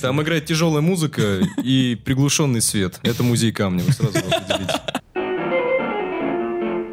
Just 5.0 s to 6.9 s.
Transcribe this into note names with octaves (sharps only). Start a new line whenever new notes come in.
G#2 F#4
E3 G3 A#3 F4
C5
D2 B4
C5
D3 G3 A#3 A4
G#4
F2 F#4
E4
C#3 E3 A3 F4
A#2
F3 A3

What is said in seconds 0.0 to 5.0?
Там играет тяжелая музыка и приглушенный свет. Это музей камня, вы сразу определите.